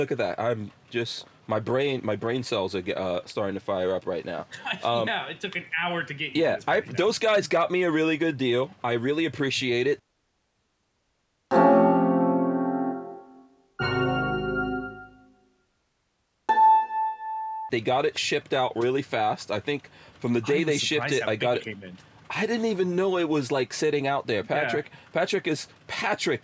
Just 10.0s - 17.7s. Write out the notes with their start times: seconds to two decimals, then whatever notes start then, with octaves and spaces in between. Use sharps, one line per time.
11.51 C3 F3 A3 C#4
13.79 G#1 C3 F#4 F6
16.49 A5